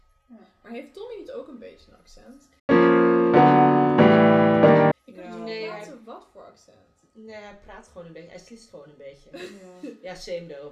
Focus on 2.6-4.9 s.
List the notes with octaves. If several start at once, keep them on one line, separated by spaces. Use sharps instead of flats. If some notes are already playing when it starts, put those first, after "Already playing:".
F3 A#3 C#4
D3 F#3 B3
A2 E3 G3
D#3 G3 A#3 D4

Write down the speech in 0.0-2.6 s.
Ja. Maar heeft Tommy niet ook een beetje een accent?